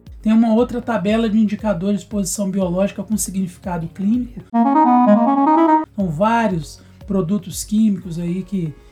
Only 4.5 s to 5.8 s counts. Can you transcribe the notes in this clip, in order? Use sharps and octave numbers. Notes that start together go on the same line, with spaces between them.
A#3
C#4
D#4
B3
G#3
A#3
C#4
C#4
D#4
E4
D#4